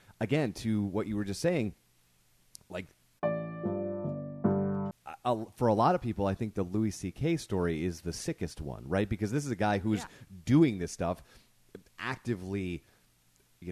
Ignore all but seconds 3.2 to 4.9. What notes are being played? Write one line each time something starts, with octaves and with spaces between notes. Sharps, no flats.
A1 D5
G2 F3
G1
G2 D3 G3